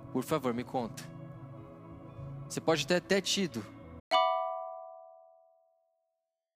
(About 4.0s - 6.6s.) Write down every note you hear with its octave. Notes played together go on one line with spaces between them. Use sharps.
E5 F#5 B5 D6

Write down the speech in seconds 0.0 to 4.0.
por favor, me conta. Você pode ter até tido